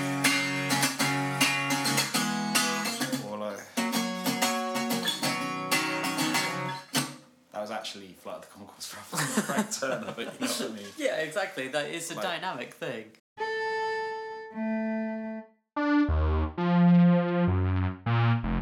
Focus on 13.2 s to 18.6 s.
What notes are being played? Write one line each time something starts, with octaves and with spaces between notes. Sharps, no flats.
A4
A3
D4
D#2
F3
F#2
A#2
F1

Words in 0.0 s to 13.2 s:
Or like. That was actually Flight of the Conchords from Frank Turner, but you know what I mean. Yeah, exactly. That is a Like- dynamic thing.